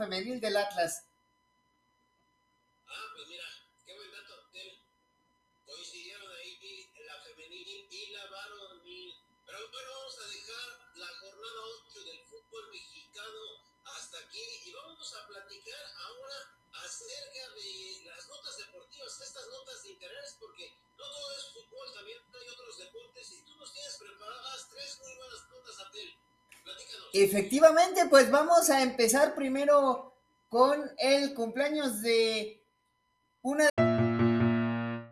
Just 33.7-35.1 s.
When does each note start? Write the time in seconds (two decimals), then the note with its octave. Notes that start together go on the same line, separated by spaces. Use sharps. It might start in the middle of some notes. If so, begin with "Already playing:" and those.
33.78 A#2 E5
33.98 A#2
34.19 A#2
34.40 A#2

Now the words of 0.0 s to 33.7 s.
femenil del Atlas. Ah, pues mira, qué buen dato. Coincidieron ahí la femenil y la varonil. Pero bueno, vamos a dejar la jornada 8 del fútbol mexicano hasta aquí y vamos a platicar ahora acerca de las notas deportivas, estas notas de interés, porque no todo es fútbol, también hay otros deportes y tú nos tienes preparadas tres muy buenas notas, a ti. Efectivamente, pues vamos a empezar primero con el cumpleaños de una